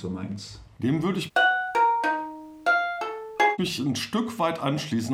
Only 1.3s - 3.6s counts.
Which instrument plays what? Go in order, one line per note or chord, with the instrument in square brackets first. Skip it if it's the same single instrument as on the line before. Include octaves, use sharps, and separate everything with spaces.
[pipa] F#5
A#4
D#4
F5
A4
G#4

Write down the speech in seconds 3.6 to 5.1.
mich ein Stück weit anschließen,